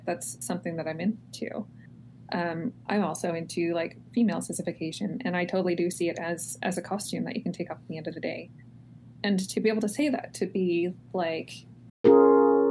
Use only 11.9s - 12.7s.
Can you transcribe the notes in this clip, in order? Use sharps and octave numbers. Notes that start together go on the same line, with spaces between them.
C#4 F4 G#4 A#4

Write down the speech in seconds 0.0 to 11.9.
That's something that I'm into. Um, I'm also into like female sissification, and I totally do see it as as a costume that you can take off at the end of the day. And to be able to say that, to be like,